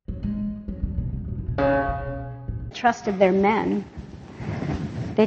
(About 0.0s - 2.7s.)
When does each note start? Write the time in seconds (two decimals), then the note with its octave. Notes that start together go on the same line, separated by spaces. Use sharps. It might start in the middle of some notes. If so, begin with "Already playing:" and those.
0.08 F#3
0.23 G#3
0.68 F#3
0.83 D3
0.98 B2
1.13 G#2
1.28 F#2
1.38 F#2
1.48 B2
1.58 C#3
1.88 B2
2.48 A2